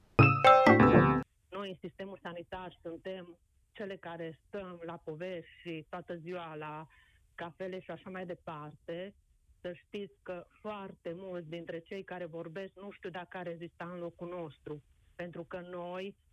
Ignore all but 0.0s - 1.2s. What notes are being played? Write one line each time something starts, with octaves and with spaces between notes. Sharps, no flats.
A2 C#3 D#6 E6 D#7 E7
C5 D5 G5 E6
A2 D4 F#4 B6
D2 C3 B3 E6
A#2 D3 F3